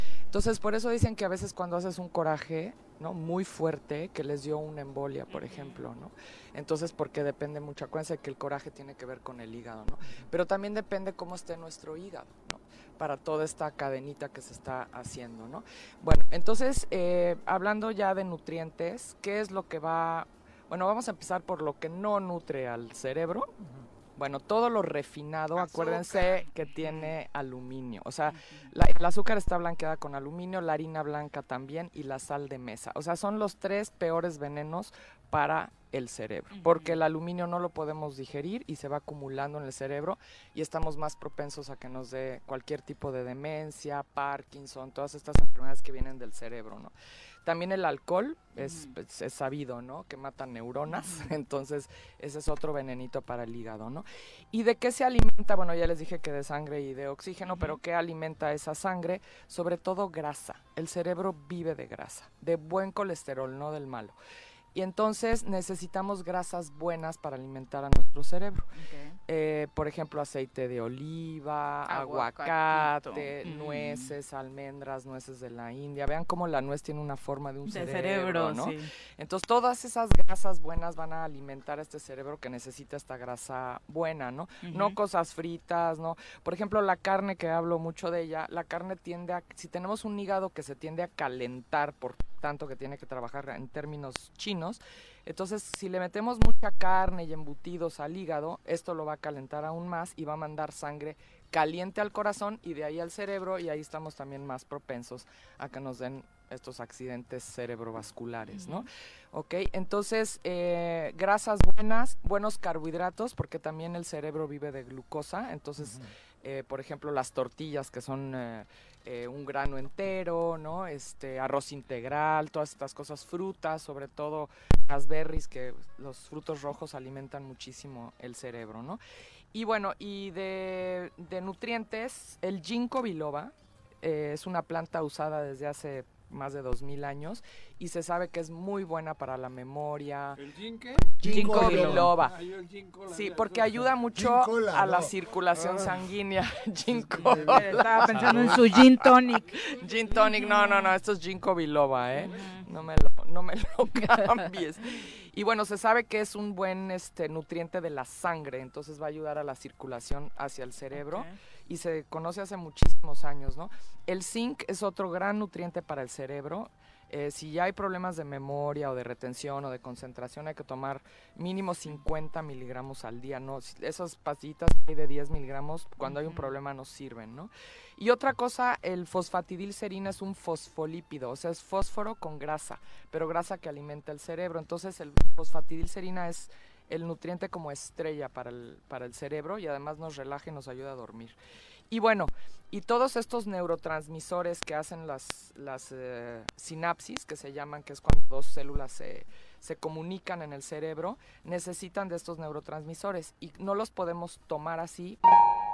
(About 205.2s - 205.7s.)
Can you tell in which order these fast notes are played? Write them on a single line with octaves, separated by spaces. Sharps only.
A#5 G5 G#5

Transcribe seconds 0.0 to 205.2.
Entonces, por eso dicen que a veces cuando haces un coraje, ¿no? Muy fuerte, que les dio una embolia, por ejemplo, ¿no? Entonces, porque depende mucho, acuérdense que el coraje tiene que ver con el hígado, ¿no? Pero también depende cómo esté nuestro hígado, ¿no? Para toda esta cadenita que se está haciendo, ¿no? Bueno, entonces, eh, hablando ya de nutrientes, ¿qué es lo que va bueno, vamos a empezar por lo que no nutre al cerebro. Bueno, todo lo refinado, acuérdense que tiene aluminio. O sea, el azúcar está blanqueada con aluminio, la harina blanca también y la sal de mesa. O sea, son los tres peores venenos para el cerebro, porque el aluminio no lo podemos digerir y se va acumulando en el cerebro y estamos más propensos a que nos dé cualquier tipo de demencia, Parkinson, todas estas enfermedades que vienen del cerebro, ¿no? También el alcohol es, pues, es, sabido, ¿no? Que mata neuronas, entonces ese es otro venenito para el hígado, ¿no? ¿Y de qué se alimenta? Bueno, ya les dije que de sangre y de oxígeno, pero ¿qué alimenta esa sangre? Sobre todo grasa. El cerebro vive de grasa, de buen colesterol, no del malo. Y entonces necesitamos grasas buenas para alimentar a nuestro cerebro. Eh, por ejemplo, aceite de oliva, aguacate, nueces, almendras, nueces de la India. Vean cómo la nuez tiene una forma de un cerebro, ¿no? Entonces todas esas grasas buenas van a alimentar a este cerebro que necesita esta grasa buena, ¿no? No cosas fritas, ¿no? Por ejemplo, la carne que hablo mucho de ella, la carne tiende a, si tenemos un hígado que se tiende a calentar por tanto que tiene que trabajar en términos chinos. Entonces, si le metemos mucha carne y embutidos al hígado, esto lo va a calentar aún más y va a mandar sangre caliente al corazón y de ahí al cerebro y ahí estamos también más propensos a que nos den estos accidentes cerebrovasculares, ¿no? Ok, entonces eh, grasas buenas, buenos carbohidratos, porque también el cerebro vive de glucosa, entonces, eh, por ejemplo, las tortillas que son eh, eh, un grano entero, ¿no? Este, arroz integral, todas estas cosas, frutas, sobre todo las berries, que los frutos rojos alimentan muchísimo el cerebro, ¿no? Y bueno, y de, nutrientes, el ginkgo biloba eh, es una planta usada desde hace más de 2000 años y se sabe que es muy buena para la memoria. ¿El? Ginkgo biloba. sí, porque ayuda mucho a la circulación ah. sanguínea. Ginkgo. Estaba pensando en su gin tonic. Gin tonic, no, no, no, esto es ginkgo biloba, ¿eh? No me lo, no me lo cambies. Y bueno, se sabe que es un buen este, nutriente de la sangre, entonces va a ayudar a la circulación hacia el cerebro y se conoce hace muchísimos años, ¿no? El zinc es otro gran nutriente para el cerebro. Eh, si ya hay problemas de memoria o de retención o de concentración, hay que tomar mínimo 50 miligramos al día. ¿no? Esas pastillitas de 10 miligramos, cuando hay un problema, no sirven. ¿no? Y otra cosa, el fosfatidilcerina es un fosfolípido, o sea, es fósforo con grasa, pero grasa que alimenta el cerebro. Entonces, el fosfatidilcerina es el nutriente como estrella para el, para el cerebro y además nos relaja y nos ayuda a dormir. Y bueno, y todos estos neurotransmisores que hacen las, las eh, sinapsis, que se llaman, que es cuando dos células se, se comunican en el cerebro, necesitan de estos neurotransmisores y no los podemos tomar así,